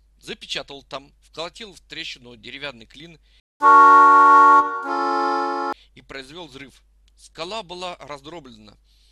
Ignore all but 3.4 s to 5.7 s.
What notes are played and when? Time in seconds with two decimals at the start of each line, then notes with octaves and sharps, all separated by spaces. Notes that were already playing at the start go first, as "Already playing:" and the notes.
3.62 D4 F#4 A#4
4.84 C#4 F4 A4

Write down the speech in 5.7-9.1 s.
и произвел взрыв. Скала была раздроблена,